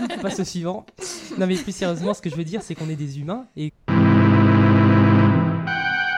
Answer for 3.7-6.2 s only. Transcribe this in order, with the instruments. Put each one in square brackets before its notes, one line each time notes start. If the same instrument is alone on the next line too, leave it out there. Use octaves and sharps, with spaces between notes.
[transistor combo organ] G#2 C3 E3
F#5 G5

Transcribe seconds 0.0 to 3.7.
passe au suivant. Non, mais plus sérieusement, ce que je veux dire, c'est qu'on est des humains et